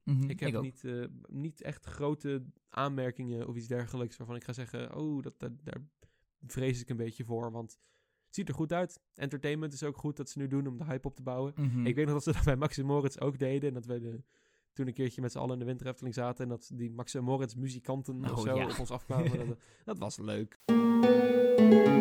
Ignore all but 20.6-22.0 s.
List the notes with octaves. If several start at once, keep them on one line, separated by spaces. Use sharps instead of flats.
A#3
B3
A3
G#4
C#3